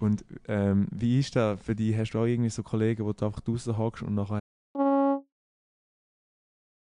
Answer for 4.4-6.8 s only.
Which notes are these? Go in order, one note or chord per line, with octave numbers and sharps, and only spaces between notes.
C#4